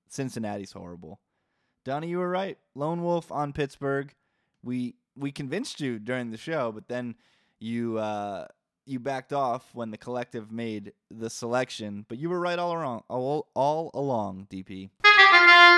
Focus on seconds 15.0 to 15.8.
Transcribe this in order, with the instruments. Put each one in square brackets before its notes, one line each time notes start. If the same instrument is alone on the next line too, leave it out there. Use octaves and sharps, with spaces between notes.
[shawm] G#4
G4
F4
F4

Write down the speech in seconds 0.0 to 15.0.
Cincinnati's horrible. Donnie, you were right. Lone Wolf on Pittsburgh. We we convinced you during the show, but then you uh, you backed off when the collective made the selection. But you were right all along. All, all along, DP.